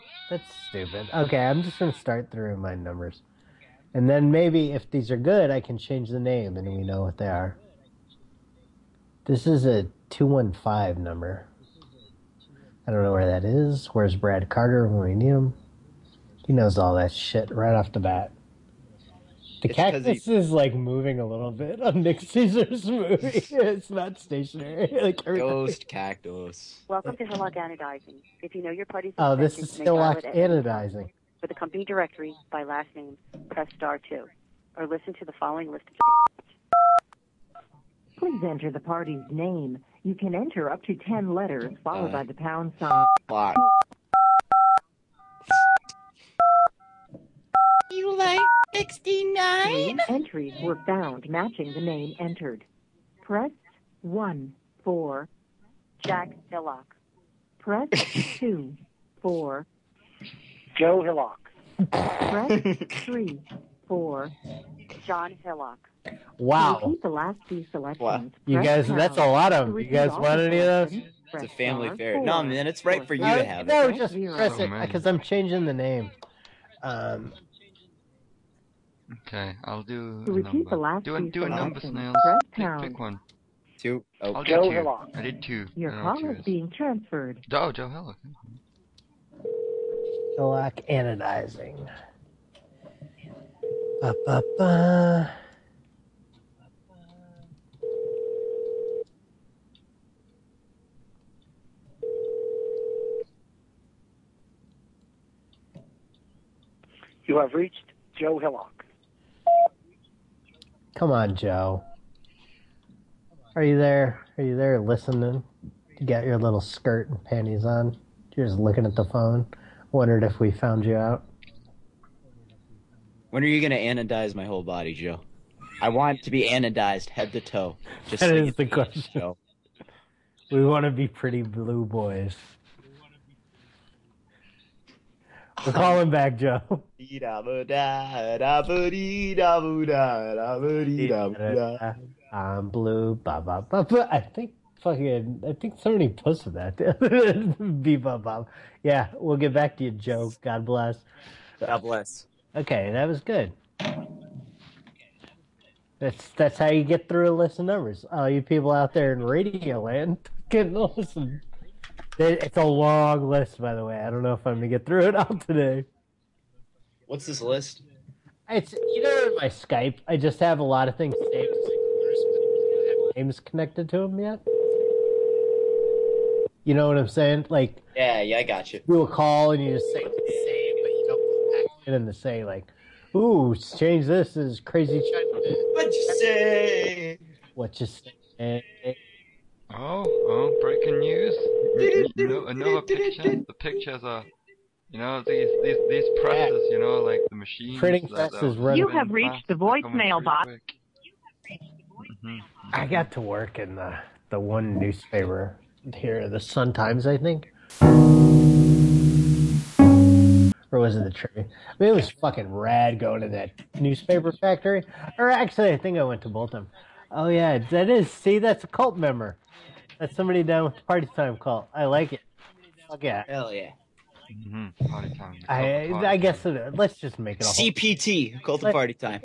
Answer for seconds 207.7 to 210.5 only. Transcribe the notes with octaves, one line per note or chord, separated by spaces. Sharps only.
D2 B2 D#3
G2 C#4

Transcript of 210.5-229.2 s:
or was it the Tribune? I mean, it was fucking rad going to that newspaper factory. Or actually, I think I went to both of them. Oh yeah, that is. See, that's a cult member. That's somebody down with the party time cult. I like it. Fuck yeah. Hell yeah. Mm-hmm. Party time. I I guess it, let's just make it a whole, CPT, cult of party time.